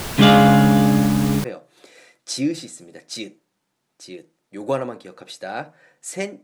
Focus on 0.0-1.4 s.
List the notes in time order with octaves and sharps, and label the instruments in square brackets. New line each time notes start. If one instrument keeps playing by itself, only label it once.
[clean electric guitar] C#3 G#3 D4 G#4 F5